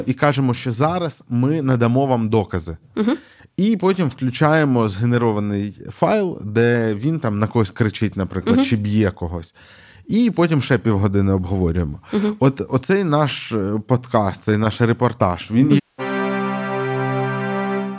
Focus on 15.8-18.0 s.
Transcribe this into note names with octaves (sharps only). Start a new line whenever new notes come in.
C3 G3 G4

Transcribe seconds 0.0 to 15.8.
і кажемо, що зараз ми надамо вам докази. І потім включаємо згенерований файл, де він там на когось кричить, наприклад, uh-huh. чи б'є когось. І потім ще півгодини обговорюємо. Uh-huh. От оцей наш е, подкаст, цей наш репортаж, він uh-huh.